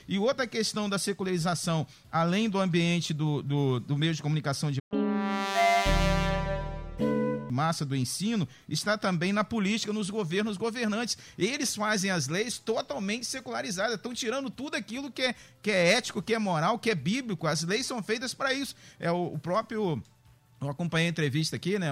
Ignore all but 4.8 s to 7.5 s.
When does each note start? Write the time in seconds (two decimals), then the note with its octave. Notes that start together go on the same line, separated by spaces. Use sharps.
4.93 G3 G#3 C#4
5.55 F5 A#6
5.86 D#1 D3 F3 D5
6.99 C#3 A3 D4 B4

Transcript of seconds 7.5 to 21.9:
massa, do ensino, está também na política, nos governos governantes. Eles fazem as leis totalmente secularizadas, estão tirando tudo aquilo que é, que é ético, que é moral, que é bíblico. As leis são feitas para isso. É o, o próprio eu acompanhei a entrevista aqui, né?